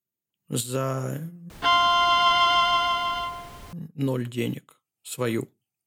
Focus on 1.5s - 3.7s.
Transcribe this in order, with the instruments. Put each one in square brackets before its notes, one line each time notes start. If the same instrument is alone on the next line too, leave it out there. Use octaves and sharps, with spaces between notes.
[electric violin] F5 C6